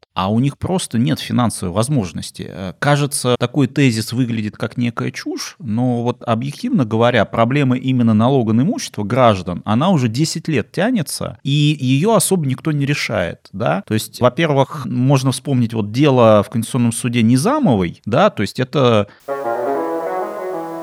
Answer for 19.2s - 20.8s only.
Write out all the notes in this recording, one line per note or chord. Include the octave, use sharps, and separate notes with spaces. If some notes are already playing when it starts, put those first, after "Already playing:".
C#3
A#2
B2
C#3
E3
E3
F#3
G#3
F#3
E3